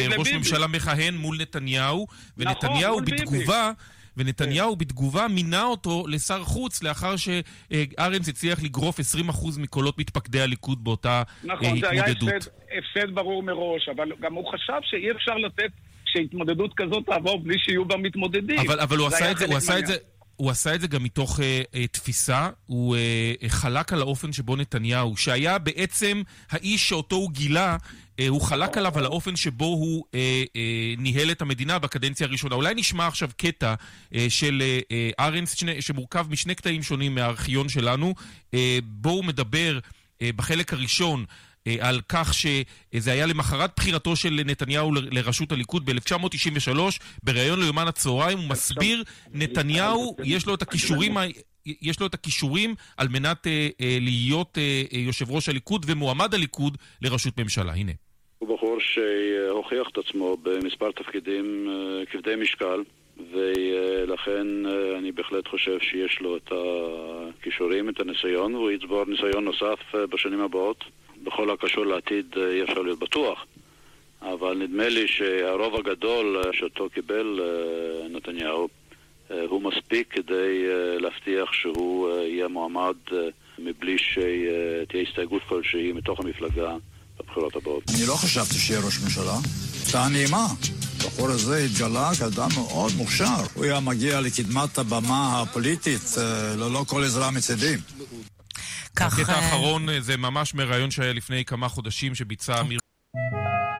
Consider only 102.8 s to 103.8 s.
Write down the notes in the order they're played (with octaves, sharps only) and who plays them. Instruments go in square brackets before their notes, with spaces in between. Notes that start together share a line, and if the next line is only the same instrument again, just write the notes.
[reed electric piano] B2 [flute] E5
[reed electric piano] G2 [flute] G#4
[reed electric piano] A2 F5